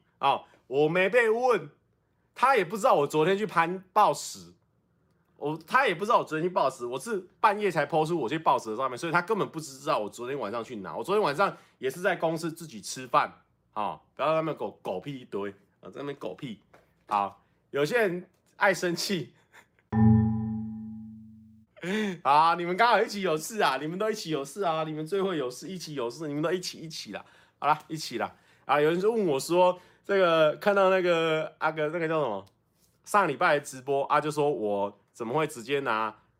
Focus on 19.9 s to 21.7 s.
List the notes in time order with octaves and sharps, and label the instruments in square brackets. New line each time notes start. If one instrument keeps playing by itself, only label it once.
[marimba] F#2 A#2 A3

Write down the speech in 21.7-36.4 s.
啊！你们刚好一起有事啊！你们都一起有事啊！你们最会有事，一起有事，你们都一起一起啦。好啦，一起啦。啊！有人就问我说：“这个看到那个阿哥，那个叫什么？上礼拜的直播啊，就说我怎么会直接拿